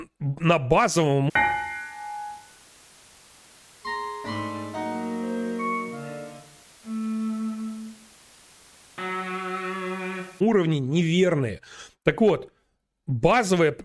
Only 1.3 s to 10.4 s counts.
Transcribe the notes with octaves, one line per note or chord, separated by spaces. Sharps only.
G#5 A5 F#6 A#6 C7 D7
G#4 A#5 C6
G#2 A3 D4 B5 C6
F#3 A#3 D#4 A#4 F#5
C5
C#6
D3 F5
A3
F#3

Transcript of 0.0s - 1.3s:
на базовом